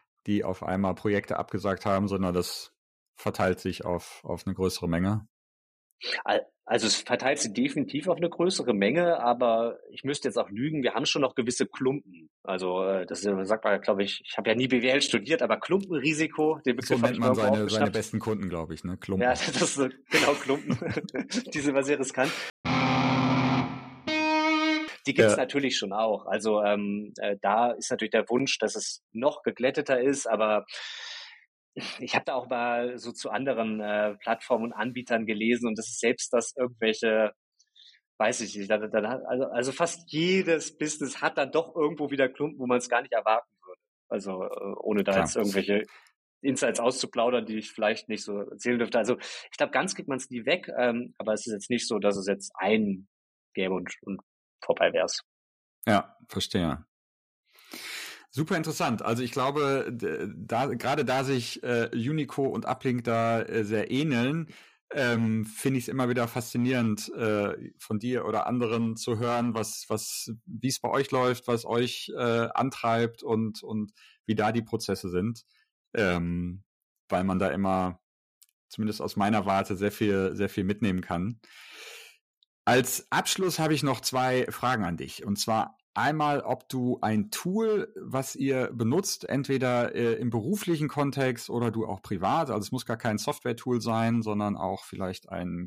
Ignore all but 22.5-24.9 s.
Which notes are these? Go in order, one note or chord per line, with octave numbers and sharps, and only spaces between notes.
E2 C3
D#4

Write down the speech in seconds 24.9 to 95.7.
Die gibt's ja. natürlich schon auch. Also ähm, äh, da ist natürlich der Wunsch, dass es noch geglätteter ist, aber ich habe da auch mal so zu anderen äh, Plattformen und Anbietern gelesen und das ist selbst, dass irgendwelche weiß ich nicht. Dann, dann, also, also fast jedes Business hat dann doch irgendwo wieder Klumpen, wo man es gar nicht erwarten würde. Also äh, ohne da Klar. jetzt irgendwelche Insights auszuplaudern, die ich vielleicht nicht so erzählen dürfte. Also ich glaube, ganz kriegt man es nie weg, ähm, aber es ist jetzt nicht so, dass es jetzt ein gäbe und, und vorbei wär's. Ja, verstehe. Super interessant. Also ich glaube, da gerade da sich äh, Unico und Uplink da äh, sehr ähneln, ähm, finde ich es immer wieder faszinierend, äh, von dir oder anderen zu hören, was, was, wie es bei euch läuft, was euch äh, antreibt und, und wie da die Prozesse sind. Ähm, weil man da immer, zumindest aus meiner Warte, sehr viel, sehr viel mitnehmen kann. Als Abschluss habe ich noch zwei Fragen an dich. Und zwar Einmal, ob du ein Tool, was ihr benutzt, entweder äh, im beruflichen Kontext oder du auch privat, also es muss gar kein Software-Tool sein, sondern auch vielleicht ein